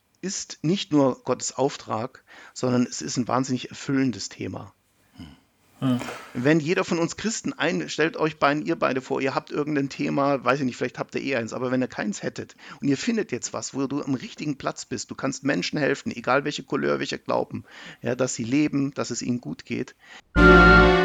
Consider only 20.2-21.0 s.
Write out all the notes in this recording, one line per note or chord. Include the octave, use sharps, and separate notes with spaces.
A1 F3 D4 F#4 F6